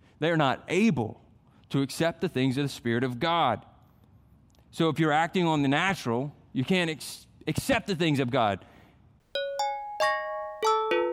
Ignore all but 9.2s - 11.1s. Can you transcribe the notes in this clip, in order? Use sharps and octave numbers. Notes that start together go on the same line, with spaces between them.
C#5
G#5
D#5 G#5 C#6 A#6
A4 A5 E6
F4 B4